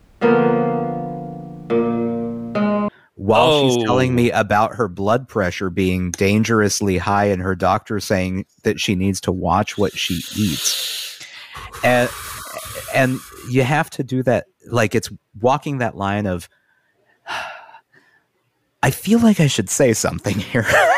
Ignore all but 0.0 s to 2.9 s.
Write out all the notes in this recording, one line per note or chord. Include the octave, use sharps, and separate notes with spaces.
D3 F3 A#3 B3
A#2
G#3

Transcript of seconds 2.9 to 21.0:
while Oh. she's telling me about her blood pressure being dangerously high and her doctor saying that she needs to watch what she eats. And and you have to do that like it's walking that line of I feel like I should say something here.